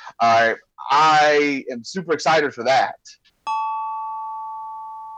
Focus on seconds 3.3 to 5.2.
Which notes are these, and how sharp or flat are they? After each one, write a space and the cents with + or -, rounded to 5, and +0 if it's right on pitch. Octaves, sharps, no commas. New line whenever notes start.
A5 +0 C#6 +40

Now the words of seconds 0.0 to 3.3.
I I am super excited for that.